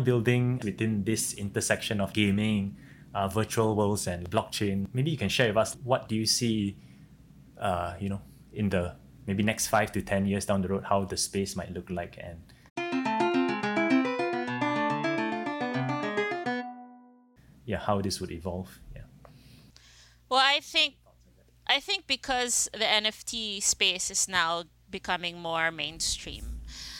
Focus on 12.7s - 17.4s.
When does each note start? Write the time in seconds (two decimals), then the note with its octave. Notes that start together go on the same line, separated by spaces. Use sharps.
12.77 F4
12.92 C4
13.05 A3
13.20 F4
13.34 C4
13.48 G#3
13.63 G#3
13.76 E4
13.90 C4
14.05 B4
14.19 F4
14.33 B3
14.47 B2
14.61 D4
14.76 A3
14.90 D3
15.04 E4
15.18 A3
15.32 F4
15.46 D4
15.61 B3
15.74 C3
15.89 D4
16.03 G#3
16.17 G#4
16.31 F4
16.46 B3